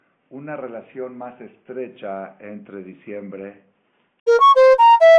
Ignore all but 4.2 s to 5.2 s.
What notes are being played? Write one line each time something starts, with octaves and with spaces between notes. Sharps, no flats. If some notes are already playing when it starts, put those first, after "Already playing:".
A#4
C#6
C5
A#5
E5